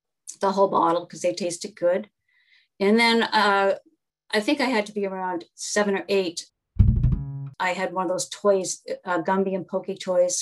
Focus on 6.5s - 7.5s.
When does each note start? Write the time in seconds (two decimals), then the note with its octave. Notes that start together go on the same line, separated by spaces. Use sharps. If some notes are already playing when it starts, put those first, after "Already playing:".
6.79 A2
6.87 A#2
6.96 B2
7.03 C3
7.12 C#3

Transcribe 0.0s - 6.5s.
the whole bottle, because they tasted good. And then uh, I think I had to be around seven or eight.